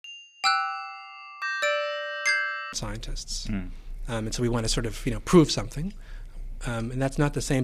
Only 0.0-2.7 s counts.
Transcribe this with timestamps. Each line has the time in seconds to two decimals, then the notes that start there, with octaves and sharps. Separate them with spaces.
0.04 F7
0.44 G5 D6 E6 F#6 C7
1.42 D6 G6 A#6
1.62 D5 E6 D7
2.26 D6 G6 G#6 C7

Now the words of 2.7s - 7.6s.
scientists. Mm. Um, and so we want to sort of you know prove something, um, and that's not the same